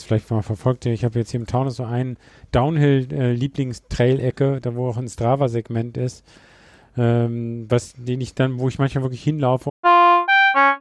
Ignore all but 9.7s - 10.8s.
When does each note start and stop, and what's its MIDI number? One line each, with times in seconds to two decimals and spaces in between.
9.85 10.18 65
10.28 10.50 79
10.55 10.70 61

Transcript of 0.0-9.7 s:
vielleicht mal verfolgt, ich habe jetzt hier im Taunus so einen Downhill-Lieblings-Trail-Ecke, da wo auch ein Strava-Segment ist, ähm, was den ich dann, wo ich manchmal wirklich hinlaufe,